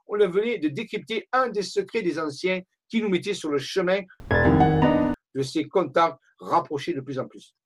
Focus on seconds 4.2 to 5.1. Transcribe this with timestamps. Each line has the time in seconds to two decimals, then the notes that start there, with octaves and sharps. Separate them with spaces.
4.31 E1 G#6 A6
4.45 C2 F2 D#3
4.60 F#5
4.82 B3 D4 D#4 A#5